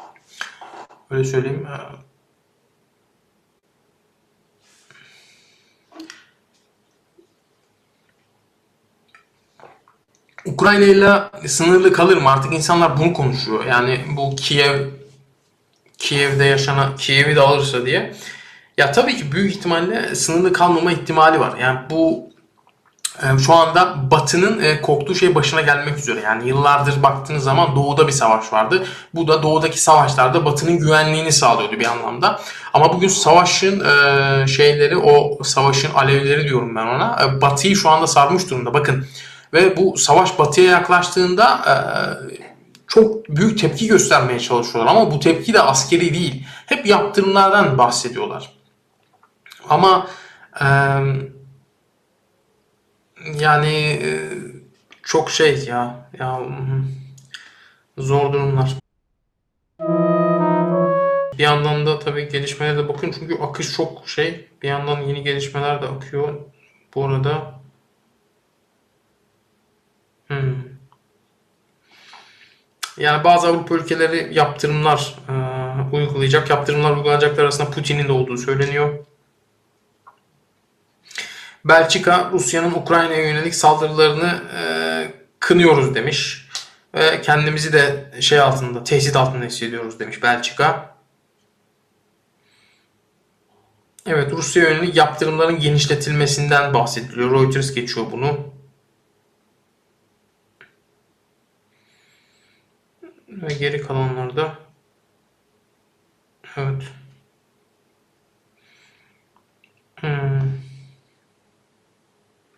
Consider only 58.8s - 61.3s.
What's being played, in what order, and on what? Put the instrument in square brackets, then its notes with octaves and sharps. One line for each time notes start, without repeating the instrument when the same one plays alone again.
[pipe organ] E3 F3 E4 [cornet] D#5
[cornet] D#4
C#5